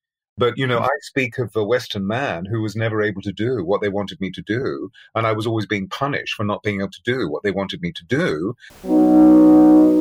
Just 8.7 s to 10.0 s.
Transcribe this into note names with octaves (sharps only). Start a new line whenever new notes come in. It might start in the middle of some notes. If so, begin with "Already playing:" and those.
F#3 B3 D#4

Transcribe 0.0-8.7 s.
But, you know, I speak of a Western man who was never able to do what they wanted me to do. And I was always being punished for not being able to do what they wanted me to do.